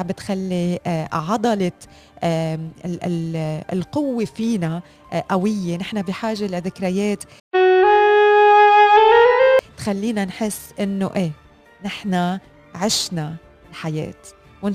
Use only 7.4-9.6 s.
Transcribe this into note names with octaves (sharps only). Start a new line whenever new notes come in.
F#4
G#4
A4
A#4
B4
C5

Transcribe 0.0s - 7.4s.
بتخلي آه، عضلة القوة فينا آه، قوية. نحن بحاجة لذكريات